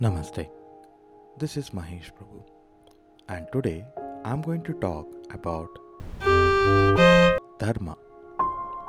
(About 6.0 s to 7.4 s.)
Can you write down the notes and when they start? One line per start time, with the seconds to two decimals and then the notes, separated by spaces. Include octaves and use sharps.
6.23 F2 G4
6.61 G2
6.98 F3 C5 D#5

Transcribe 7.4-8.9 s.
Dharma.